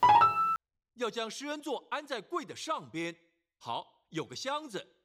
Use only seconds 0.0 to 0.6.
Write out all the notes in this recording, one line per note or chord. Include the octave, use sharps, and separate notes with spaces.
B5
G#5
A#5
E6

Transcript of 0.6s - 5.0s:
要将施恩座安在柜的上边。好，有个箱子，